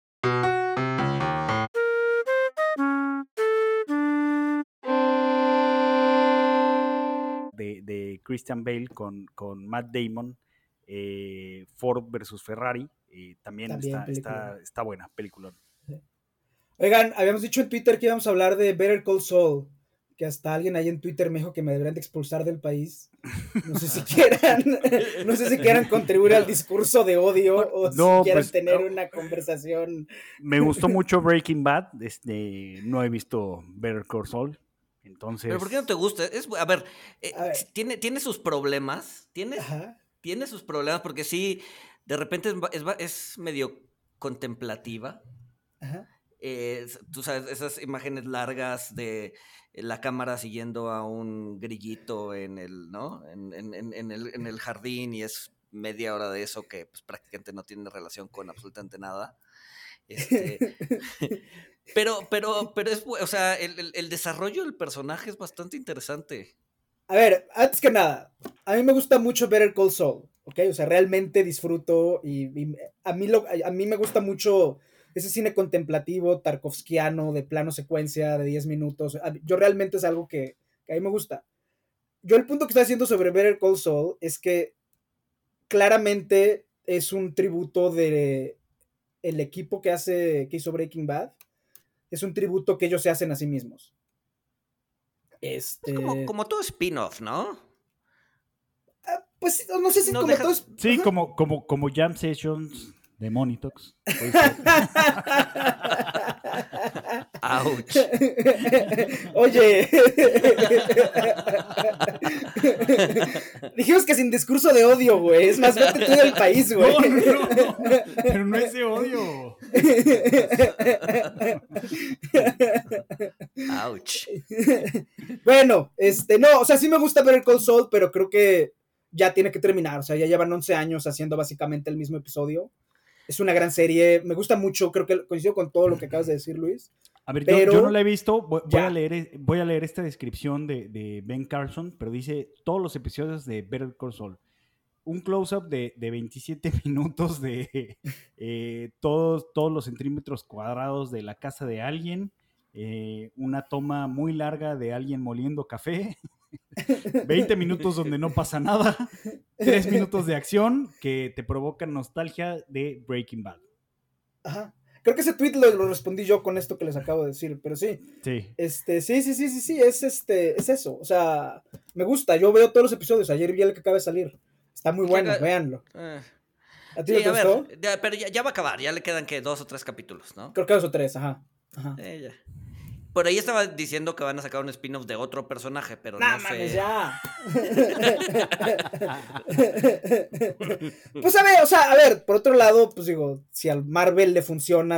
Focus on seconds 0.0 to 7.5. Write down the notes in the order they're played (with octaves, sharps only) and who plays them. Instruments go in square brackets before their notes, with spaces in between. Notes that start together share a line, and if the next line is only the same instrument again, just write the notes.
[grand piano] B2
F#4
C3
C#2
D#2
A2
[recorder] A#4
C5
D#5
C#4
A4
D4
[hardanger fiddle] C4 D4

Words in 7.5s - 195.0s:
de, Christian Bale con, con Matt Damon, eh, Ford versus Ferrari. Eh, también, está, está, está, buena película. Oigan, habíamos dicho en Twitter que íbamos a hablar de Better Call Saul que hasta alguien ahí en Twitter me dijo que me deberían de expulsar del país. No sé si quieran, no sé si quieran contribuir al discurso de odio o No, si quieran pues, tener no. una conversación. Me gustó mucho Breaking Bad. Este, no he visto Better Call Saul. Entonces. Pero ¿por qué no te gusta? Es, a ver, eh, A ver. Tiene, tiene sus problemas. Tiene, Ajá. tiene sus problemas porque sí, de repente es, es medio contemplativa. Ajá. Eh, tú sabes, esas imágenes largas de la cámara siguiendo a un grillito en el, ¿no? En, en- en- el, en el jardín y es media hora de eso que pues, prácticamente no tiene relación con absolutamente nada. Este, pero, pero, pero es, o sea, el, el- el desarrollo del personaje es bastante interesante. A ver, antes que nada, a mí me gusta mucho Better Call Saul, ¿ok? O sea, realmente disfruto y, y a, mí lo, a mí me gusta mucho ese cine contemplativo, tarkovskiano, de plano secuencia, de 10 minutos. Yo realmente es algo que, que a mí me gusta. Yo el punto que estoy haciendo sobre Better Call Saul es que claramente es un tributo de el equipo que hace, que hizo Breaking Bad. Es un tributo que ellos se hacen a sí mismos. Este... Como, como todo spin-off, ¿no? Pues no sé si No como deja- todos. Sí, Ajá. como, como, como Jam Sessions de Monitox. Ouch. Oye. Dijimos que sin discurso de odio, güey. Es más, vete tú del país, güey. No, no, no. Pero no ese odio. Ouch. Bueno, este, no, o sea, sí me gusta ver el Cold Soul, pero creo que ya tiene que terminar. O sea, ya llevan 11 años haciendo básicamente el mismo episodio. Es una gran serie. Me gusta mucho. Creo que coincido con todo lo que acabas de decir, Luis. A ver, Pero- yo, yo no la he visto. Voy, a leer, voy a leer esta descripción de, de Ben Carson, pero dice todos los episodios de Better Call Saul. Un close-up de, de 27 minutos de eh, todos, todos los centímetros cuadrados de la casa de alguien. eh, una toma muy larga de alguien moliendo café. 20 minutos donde no pasa nada. 3 minutos de acción que te provocan nostalgia de Breaking Bad. Ajá. Creo que ese tweet lo, lo respondí yo con esto que les acabo de decir, pero sí. Sí. Este, sí, sí, sí, sí, sí, es este, es eso. O sea, me gusta. Yo veo todos los episodios. Ayer vi el que acaba de salir. Está muy bueno, Llega- véanlo. Eh, ¿A ti sí, no a te gustó? ver, ya- pero ya, ya va a acabar, ya le quedan que dos o tres capítulos, ¿no? Creo que dos o tres, ajá. Ajá. Eh, ya. Por ahí estaba diciendo que van a sacar un spin-off de otro personaje, pero Nah, no mames, sé. ya. pues a ver, o sea, a ver, por otro lado, pues digo, si al Marvel le funciona